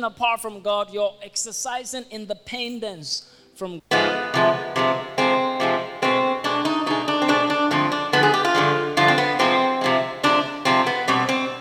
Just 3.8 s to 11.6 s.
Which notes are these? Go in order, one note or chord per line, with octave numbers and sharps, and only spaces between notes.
G#2 F3 G#3 B3
C3 F3 G#3
C3 F3 G#3
C3 F3 G#3 C4
C3 F3 G#3
B2 G#3 C4
B2 G#3 D4
D#4
B2 G#3 D#4
D4
C4
B2 G#3 D4
D4
G2 D3 F3 G#3 C4
D4
G2 D3 F3 G#3 B3
G#4
G4
F4
G2 D3 F3 G#3
G2 D3 F3 F4
C4
B3
C3 F3 G#3 C4
C3 F3 G#3
C3 F3 G#3 D4
C3 F3 G#3 C4
B3
B2 G3 C4
C4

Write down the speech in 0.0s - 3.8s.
apart from God, you're exercising independence from